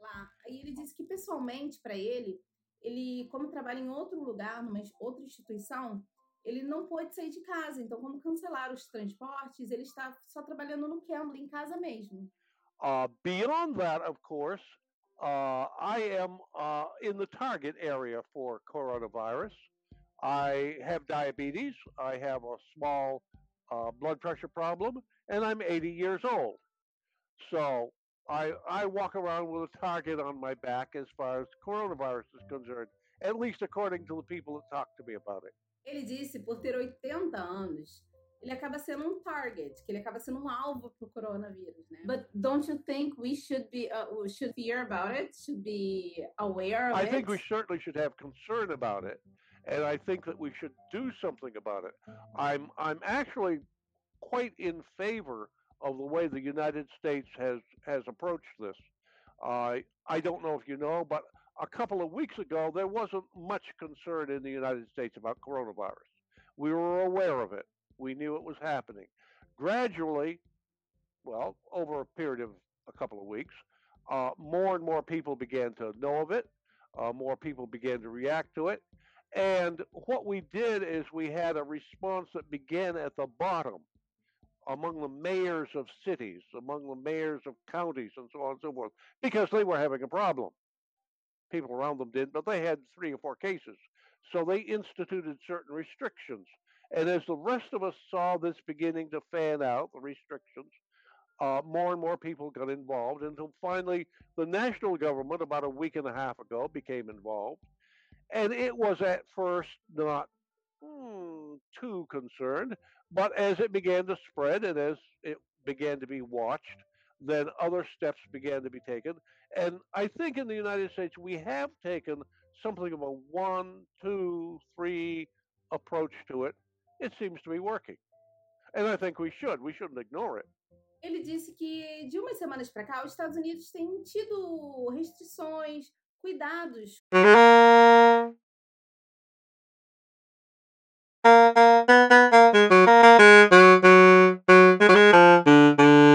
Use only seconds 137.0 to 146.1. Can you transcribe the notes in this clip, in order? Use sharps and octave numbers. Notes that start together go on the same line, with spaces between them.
F#3
G#3
A#3
A#3
A#3
B3
B3
A#3
G#3
F#3
A#3
A#3
G#3
F#3
F#3
F#3
G#3
F#3
G#3
F3
D3
D3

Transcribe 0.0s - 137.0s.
lá. Aí ele disse que pessoalmente para ele, ele como trabalha em outro lugar, numa outra instituição, ele não pôde sair de casa. Então, como cancelaram os transportes, ele está só trabalhando no Cambly em casa mesmo. Uh, beyond that, of course, uh, I am uh, in the target area for coronavirus. I have diabetes. I have a small uh, blood pressure problem, and I'm 80 years old. So I, I walk around with a target on my back as far as coronavirus is concerned, at least according to the people that talk to me about it. Ele disse, por ter 80 anos, ele acaba sendo um target, que ele acaba sendo um alvo para o coronavírus, né? But don't you think we should be uh, we should fear about it? Should be aware of I it? think we certainly should have concern about it, and I think that we should do something about it. I'm I'm actually quite in favor of the way the United States has has approached this. Uh, I don't know if you know, but a couple of weeks ago there wasn't much concern in the United States about coronavirus. We were aware of it. We knew it was happening. Gradually, well, over a period of a couple of weeks, uh, more and more people began to know of it. Uh, more people began to react to it. And what we did is we had a response that began at the bottom among the mayors of cities, among the mayors of counties, and so on and so forth, because they were having a problem. People around them did, but they had three or four cases. So they instituted certain restrictions. And as the rest of us saw this beginning to fan out, the restrictions, uh, more and more people got involved until finally the national government, about a week and a half ago, became involved. And it was at first not too concerned, but as it began to spread and as it began to be watched, then other steps began to be taken. And I think in the United States, we have taken something of a one, two, three approach to it. It seems to be working. And I think we should. We shouldn't ignore it. Ele disse que de umas semanas para cá, os Estados Unidos têm tido restrições, cuidados